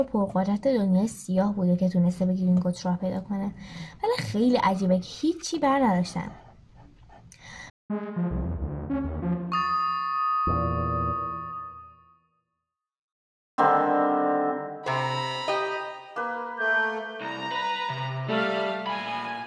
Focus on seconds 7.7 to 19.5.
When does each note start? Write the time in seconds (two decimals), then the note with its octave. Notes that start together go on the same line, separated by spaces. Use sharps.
7.90 G#3
8.16 F3
8.30 C2
8.44 E2
8.61 D2
8.90 C#4
9.04 D#2
9.22 F3
9.52 C#6 D#6 A6
10.47 E2 A#2
13.58 D3 D#3 G3 C4
14.86 C3 C5 A#5 B5
15.48 G4 D#5
16.16 A#3 B4
16.59 A3 G6
17.21 C2 A#5
17.51 B4 B5
17.90 C3
18.29 G3 A3 F5
18.87 A#2 G#5 B5